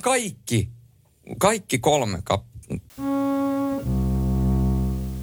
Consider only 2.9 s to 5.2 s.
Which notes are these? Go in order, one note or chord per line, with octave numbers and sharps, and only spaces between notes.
C#4
C2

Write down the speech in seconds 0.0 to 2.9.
kaikki, kaikki kolme kap-